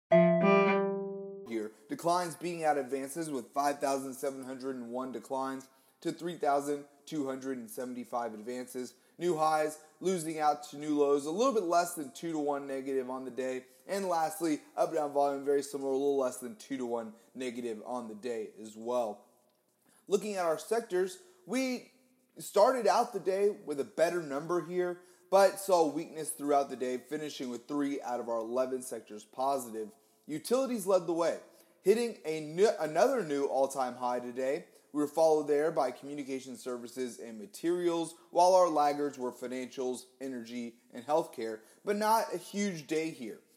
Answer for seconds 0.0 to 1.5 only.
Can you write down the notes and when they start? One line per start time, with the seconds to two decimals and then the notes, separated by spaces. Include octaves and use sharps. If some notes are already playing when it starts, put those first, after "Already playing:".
0.11 F3 E5
0.42 G3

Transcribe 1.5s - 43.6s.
here. Declines being out advances with 5,701 declines to 3,275 advances. New highs losing out to new lows, a little bit less than 2 to 1 negative on the day. And lastly, up down volume very similar, a little less than 2 to 1 negative on the day as well. Looking at our sectors, we started out the day with a better number here but saw weakness throughout the day, finishing with three out of our 11 sectors positive. Utilities led the way, hitting new, another new all time high today. We were followed there by communication services and materials, while our laggards were financials, energy, and healthcare, but not a huge day here.